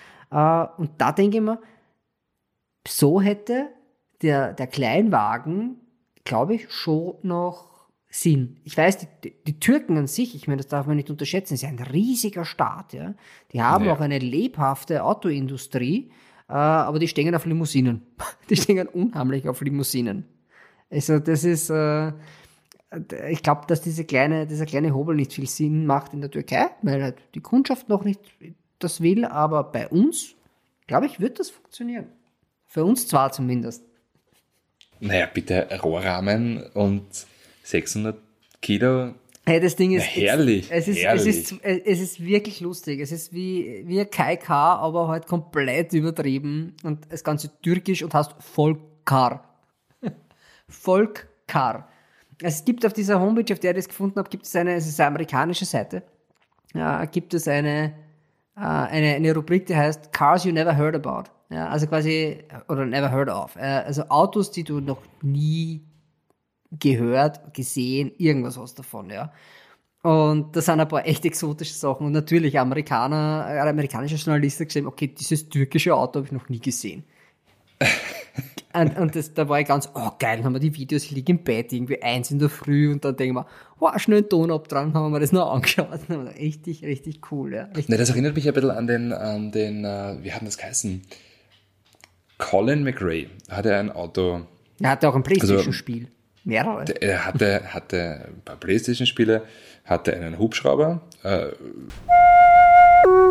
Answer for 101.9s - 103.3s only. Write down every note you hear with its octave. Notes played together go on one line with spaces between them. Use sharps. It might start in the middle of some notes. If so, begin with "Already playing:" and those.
F5
F#4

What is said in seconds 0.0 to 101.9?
Äh, und da denke ich mir, so hätte der, der Kleinwagen, glaube ich, schon noch Sinn. Ich weiß, die, die, Türken an sich, ich meine, das darf man nicht unterschätzen, ist ein riesiger Staat, ja. Die haben Ja. auch eine lebhafte Autoindustrie, äh, aber die stehen auf Limousinen. Die stehen unheimlich auf Limousinen. Also das ist, äh, ich glaube, dass diese kleine, dieser kleine Hobel nicht viel Sinn macht in der Türkei, weil halt die Kundschaft noch nicht das will, aber bei uns, glaube ich, wird das funktionieren. Für uns zwar zumindest. Naja, bitte Rohrrahmen und 600 Kilo. Hey, das Ding ist, Na, herrlich, es ist, herrlich. es ist, es ist wirklich lustig. Es ist wie, wie ein KK, aber halt komplett übertrieben und das Ganze türkisch und heißt Volkar. Volkar. Es gibt auf dieser Homepage, auf der ich das gefunden habe, gibt es eine, es ist eine amerikanische Seite, ja, gibt es eine, äh, eine, eine Rubrik, die heißt Cars You Never Heard About. Ja, also quasi, oder Never Heard Of. Äh, also Autos, die du noch nie gehört, gesehen, irgendwas hast davon, ja. Und da sind ein paar echt exotische Sachen. Und natürlich Amerikaner, äh, amerikanische Journalisten geschrieben, okay, dieses türkische Auto habe ich noch nie gesehen. und und das, da war ich ganz, oh geil, dann haben wir die Videos, ich liege im Bett, irgendwie eins in der Früh und dann denken wir, wow, schnell einen Ton ab dran, haben wir das noch angeschaut. Richtig, richtig cool, ja. Richtig Ne, das erinnert mich ein bisschen an den, an den äh, wie hat denn das geheißen? Colin McRae hatte ein Auto, Er hatte auch ein Playstation-Spiel. Mehrere. er hatte, hatte ein paar Playstation-Spiele, hatte einen Hubschrauber, äh,